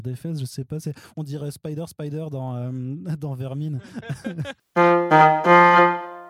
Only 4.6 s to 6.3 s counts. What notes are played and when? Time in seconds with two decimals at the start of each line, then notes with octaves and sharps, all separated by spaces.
4.77 F3
5.11 D#3
5.46 F3